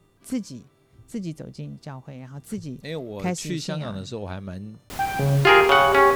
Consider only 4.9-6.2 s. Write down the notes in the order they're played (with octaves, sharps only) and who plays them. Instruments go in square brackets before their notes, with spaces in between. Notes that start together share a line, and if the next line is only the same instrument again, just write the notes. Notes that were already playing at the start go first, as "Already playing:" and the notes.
[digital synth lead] G5
C#3
[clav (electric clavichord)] F4 G#4 A#4 [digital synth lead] G4
[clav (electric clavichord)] C#3 F#5
C#4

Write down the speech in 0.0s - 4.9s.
自己。自己走进教会，然后自己因为我开始去香港的时候，我还蛮